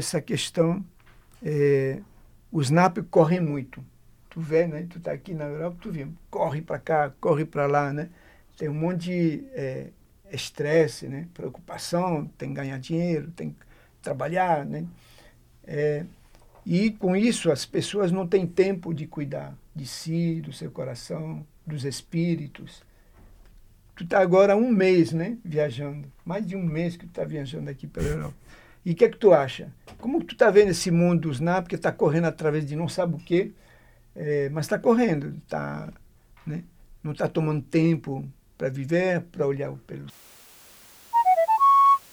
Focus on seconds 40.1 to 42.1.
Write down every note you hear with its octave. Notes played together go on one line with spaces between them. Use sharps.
A#5
F#5
E5
A5
C#6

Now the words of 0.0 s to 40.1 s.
essa questão, eh, o SNAP corre muito. Tu vê, né? Tu tá aqui na Europa, tu vê, corre para cá, corre para lá, né? Tem um monte de eh, estresse, né? Preocupação, tem que ganhar dinheiro, tem que trabalhar, né? É, e com isso as pessoas não têm tempo de cuidar de si, do seu coração, dos espíritos. Tu está agora um mês, né, viajando, mais de um mês que tu está viajando aqui pela Europa. E o que é que tu acha? Como tu está vendo esse mundo dos NAP, que está correndo através de não sabe o quê, é, mas está correndo, tá, né? não está tomando tempo para viver, para olhar pelo